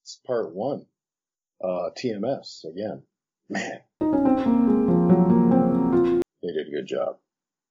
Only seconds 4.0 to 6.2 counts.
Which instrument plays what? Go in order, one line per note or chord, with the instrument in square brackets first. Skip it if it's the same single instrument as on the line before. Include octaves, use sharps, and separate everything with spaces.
[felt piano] D#4
C#4
C4
A#3
G#3
F3
F#3
A#3
C4
F4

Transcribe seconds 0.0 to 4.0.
part one, uh, TMS again. Man,